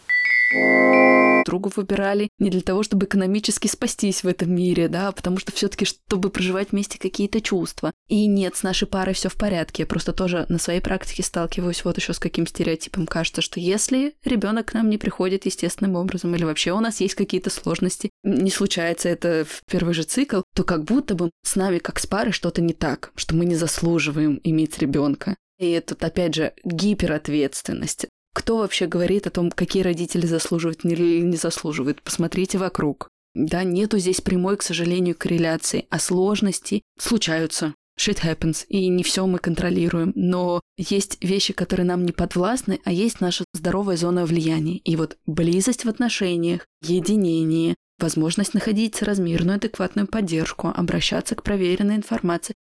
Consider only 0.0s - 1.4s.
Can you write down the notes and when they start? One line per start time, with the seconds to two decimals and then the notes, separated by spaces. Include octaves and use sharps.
0.09 B6
0.25 C#7
0.30 C7
0.51 D#3 G#3 C4 F4 C#7
0.93 D7